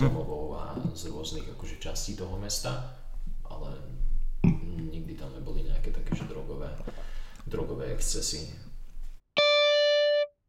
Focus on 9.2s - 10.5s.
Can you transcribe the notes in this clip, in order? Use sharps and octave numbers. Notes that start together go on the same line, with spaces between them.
D5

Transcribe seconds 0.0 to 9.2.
domovov a z rôznych akože častí toho mesta, ale nikdy tam neboli nejaké také že drogové, drogové excesy.